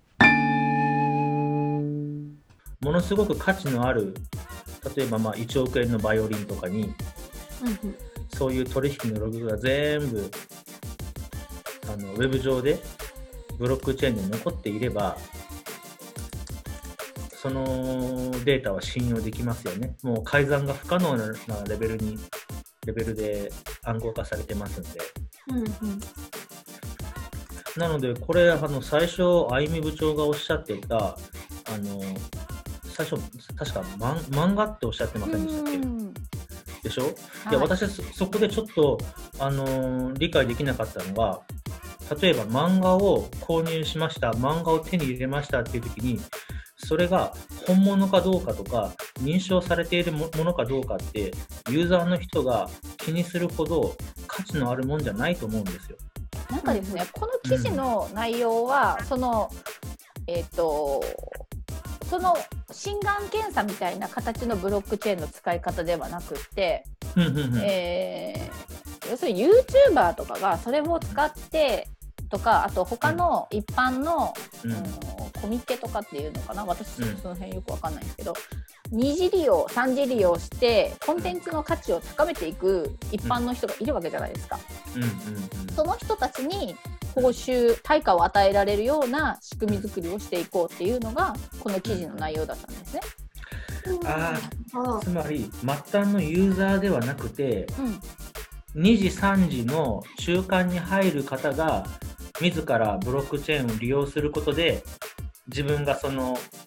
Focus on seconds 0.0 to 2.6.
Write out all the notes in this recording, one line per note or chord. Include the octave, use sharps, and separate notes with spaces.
D3 A#3 C#4 D4 G#5 A6 D7